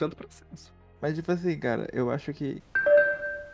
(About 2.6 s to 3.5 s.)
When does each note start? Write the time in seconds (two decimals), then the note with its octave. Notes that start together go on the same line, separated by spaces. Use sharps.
2.75 G6
2.86 D5
2.97 G6